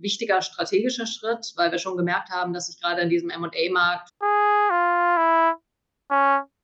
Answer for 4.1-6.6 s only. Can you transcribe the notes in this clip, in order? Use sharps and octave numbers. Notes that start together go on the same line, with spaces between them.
G#4
F4
E4
C#4